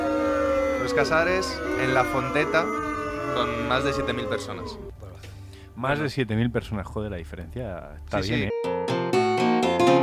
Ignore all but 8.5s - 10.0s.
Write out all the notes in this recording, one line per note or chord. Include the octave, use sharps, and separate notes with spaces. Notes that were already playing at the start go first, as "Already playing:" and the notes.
Already playing: A#4
F2
C3 F3
A2 F#4
F3 A#3 D#4
F2 F4
F4
C#3 F3 C4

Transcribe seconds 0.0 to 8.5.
Ros Casares en la Fonteta con más de 7.000 personas. Más de 7.000 personas, joder, la diferencia está sí, bien, sí, ¿eh?